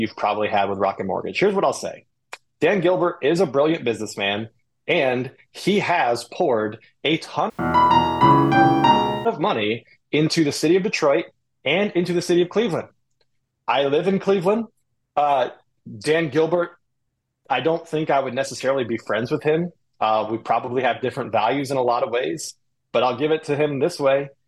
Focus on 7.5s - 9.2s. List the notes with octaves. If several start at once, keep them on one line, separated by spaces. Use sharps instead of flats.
E2 B2
B5
E2 B2 A#5
C#2 C#3 E3 B5
C#2 C#3 E3 G5
C#2 B2 A#5